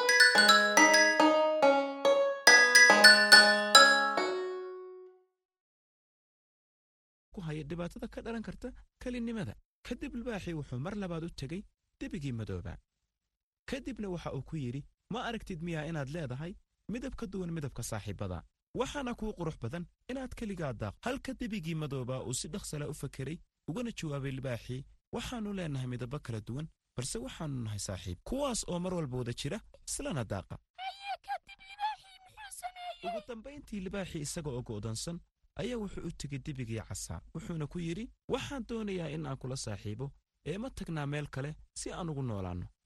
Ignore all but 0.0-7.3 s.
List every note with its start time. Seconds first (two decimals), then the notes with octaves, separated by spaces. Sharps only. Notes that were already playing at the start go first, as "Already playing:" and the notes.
Already playing: B4
0.09 G#6 B6
0.20 F#6 A6
0.35 G#3 F#6
0.49 E6 G#6
0.77 D#4 B6
0.94 G#6 B6
1.20 D#4
1.62 C#4
2.05 C#5
2.47 B3 G#6 B6
2.75 G#6 B6
2.90 G#3
3.04 F#6 A6
3.32 G#3 F#6 A6
3.75 C#4 E6 G#6
4.17 F#4